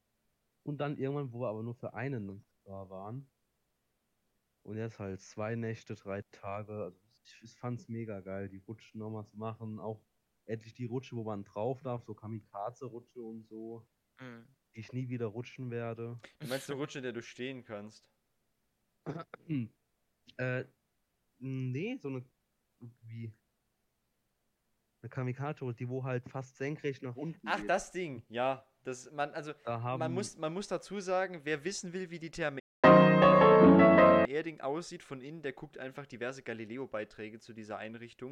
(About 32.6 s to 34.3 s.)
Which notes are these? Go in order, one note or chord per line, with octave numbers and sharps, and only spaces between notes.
D#3 F#3 C#4 C5 D#5
C#5
C5
A4 C#5
F#2 E3 A3 C#4
C#5 E5
C5 D#5